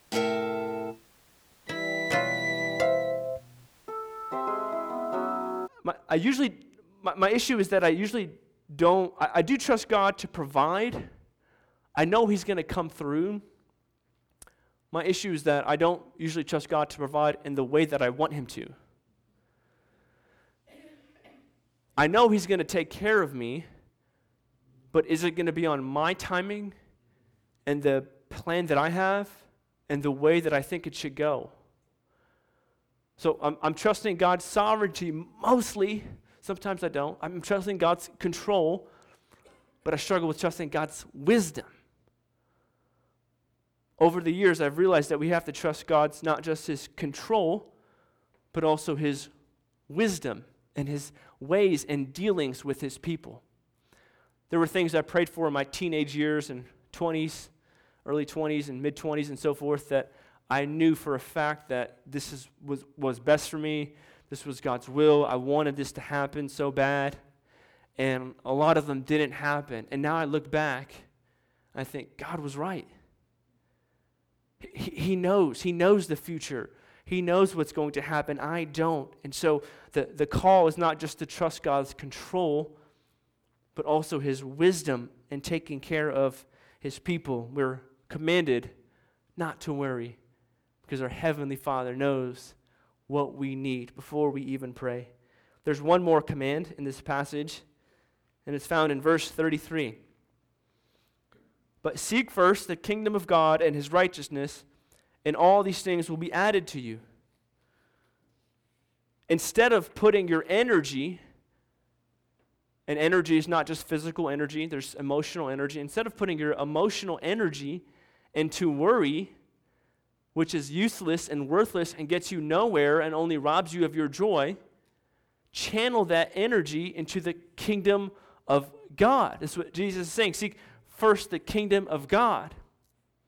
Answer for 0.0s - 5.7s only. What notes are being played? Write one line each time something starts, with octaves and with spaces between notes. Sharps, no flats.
A2 C3 A4 A#4 E5
E3 G3 E4 B6
B2 F#3 F4
C5 E5 F5
A4
C4 G4 C5 E5
G#3 G#4 C6
E4
B3
F#3 B3 C#4 E6